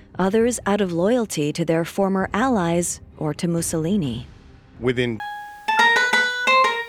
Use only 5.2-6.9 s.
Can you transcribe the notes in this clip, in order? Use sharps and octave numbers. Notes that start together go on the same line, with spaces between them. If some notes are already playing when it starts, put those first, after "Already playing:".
Already playing: G#5
A5
A#4 A#5
B4 B5
B4 B5
C5 C6
A#4 A#5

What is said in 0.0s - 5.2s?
others out of loyalty to their former allies or to Mussolini. Within